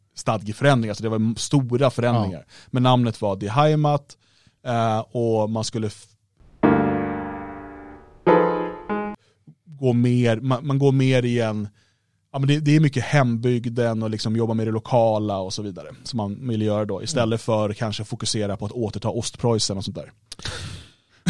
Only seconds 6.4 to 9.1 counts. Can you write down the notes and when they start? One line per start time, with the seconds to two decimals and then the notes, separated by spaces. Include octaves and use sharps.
6.63 D2 G2 D3 A#3
8.27 F3 D#4 G#4 A4 B4
8.89 G#3